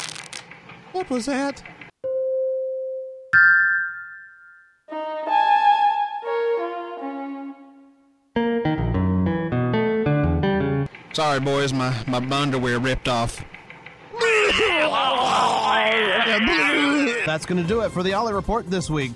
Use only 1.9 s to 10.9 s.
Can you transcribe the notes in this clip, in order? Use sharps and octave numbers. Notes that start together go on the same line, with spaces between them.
C5
F6 G6 A6
D#4
G#5 A5
A#4 C#5
F4
C#4
A#3
D#3
A#1
F#2
E3
B2
A3
D3
E2
G3
C#3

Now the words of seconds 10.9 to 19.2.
Sorry, boys, my, my underwear ripped off. That's going to do it for the Ollie Report this week.